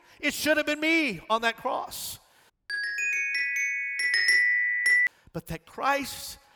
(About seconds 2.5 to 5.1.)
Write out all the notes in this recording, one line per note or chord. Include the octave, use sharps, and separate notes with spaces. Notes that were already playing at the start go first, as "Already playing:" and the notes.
G#6
A#6
D#7
C#7
B6
C#7
B6
A#6
B6
B6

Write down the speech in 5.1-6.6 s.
But that Christ,